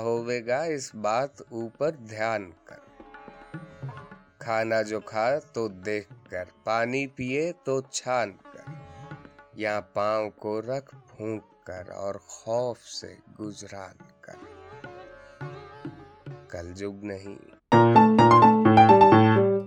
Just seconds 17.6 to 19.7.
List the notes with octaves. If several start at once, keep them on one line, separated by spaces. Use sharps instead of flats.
A#2 A#5
A3 A5
A#2 A#5
C6
A3 A5
A2
G5
G3 A5
A5
A2
G3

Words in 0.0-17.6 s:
ہوئے گا، اس بات اوپر دھیان کر۔ کھانا جو کھا تو دیکھ کر، پانی پیے تو چھان کر۔ یا پاؤں کو رکھ، پھونک کر اور خوف سے گزران کر۔ کل جگ نہیں